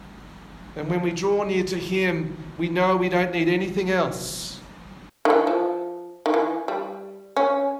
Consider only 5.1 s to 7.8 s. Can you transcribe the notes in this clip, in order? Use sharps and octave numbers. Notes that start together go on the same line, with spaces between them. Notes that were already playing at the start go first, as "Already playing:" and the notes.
D#3
E3
F3
D#3
E3
G3
C#4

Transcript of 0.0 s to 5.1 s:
And when we draw near to Him, we know we don't need anything else.